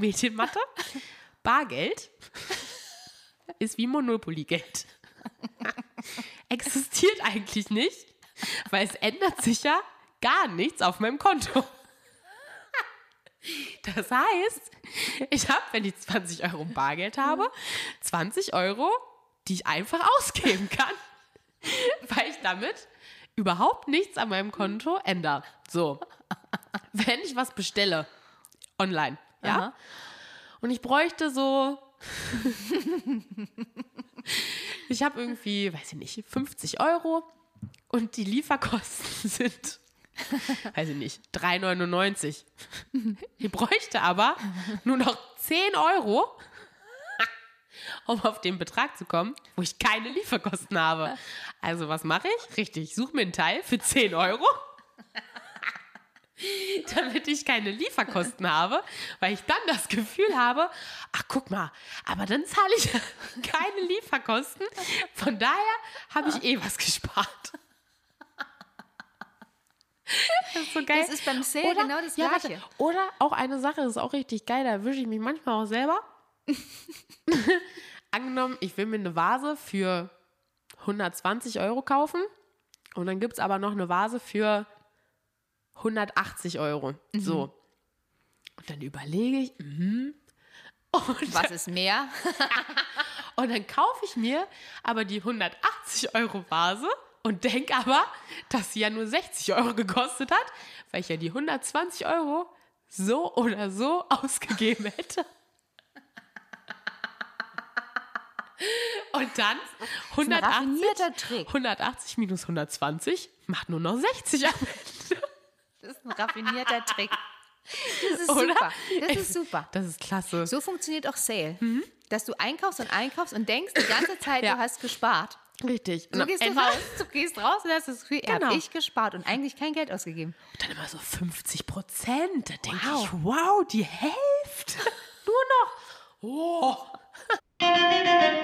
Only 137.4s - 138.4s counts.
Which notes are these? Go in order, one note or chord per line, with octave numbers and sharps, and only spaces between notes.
F4
F4
F#4
F4
D#4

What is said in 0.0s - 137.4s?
Mädchenmatte. Bargeld ist wie Monopoly-Geld. Existiert eigentlich nicht, weil es ändert sich ja gar nichts auf meinem Konto. Das heißt, ich habe, wenn ich 20 Euro Bargeld habe, 20 Euro, die ich einfach ausgeben kann, weil ich damit überhaupt nichts an meinem Konto ändere. So, wenn ich was bestelle, online, ja, Aha. und ich bräuchte so, ich habe irgendwie, weiß ich nicht, 50 Euro und die Lieferkosten sind, weiß ich nicht, 3,99. Ich bräuchte aber nur noch 10 Euro, um auf den Betrag zu kommen, wo ich keine Lieferkosten habe. Also was mache ich? Richtig, ich suche mir einen Teil für 10 Euro. damit ich keine Lieferkosten habe, weil ich dann das Gefühl habe, ach guck mal, aber dann zahle ich keine Lieferkosten. Von daher habe ich eh was gespart. Das ist so geil. Das ist beim Sale genau das ja, Gleiche. warte, oder auch eine Sache, das ist auch richtig geil, da erwische ich mich manchmal auch selber. Angenommen, ich will mir eine Vase für 120 Euro kaufen und dann gibt es aber noch eine Vase für 180 Euro. Mhm. So. Und dann überlege ich, mhm. und, Was ist mehr? und dann kaufe ich mir aber die 180 Euro Vase und denke aber, dass sie ja nur 60 Euro gekostet hat, weil ich ja die 120 Euro so oder so ausgegeben hätte. Und dann 180, raffinierter Trick. 180 minus 120 macht nur noch 60 am Ende. Ein raffinierter Trick. Das ist Oder? super. Das ist super. Das ist klasse. So funktioniert auch Sale. Dass du einkaufst und einkaufst und denkst die ganze Zeit, Ja. du hast gespart. Richtig. Du gehst du raus, du gehst raus und hast das Gefühl, Genau. habe ich gespart und eigentlich kein Geld ausgegeben. dann immer so 50 Prozent. Da denke Wow. ich, wow, die Hälfte. Nur noch. Oh.